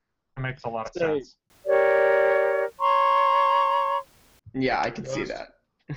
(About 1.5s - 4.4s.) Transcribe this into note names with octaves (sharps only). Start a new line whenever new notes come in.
G4 A#4 C#5 D5
C#5 A#5 C6 C#6